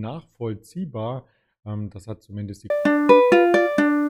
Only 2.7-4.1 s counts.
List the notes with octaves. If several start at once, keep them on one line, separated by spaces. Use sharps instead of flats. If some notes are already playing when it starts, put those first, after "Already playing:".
Already playing: D5
D4
B4
F4
D5
D4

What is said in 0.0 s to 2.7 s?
nachvollziehbar. Ähm, das hat zumindest die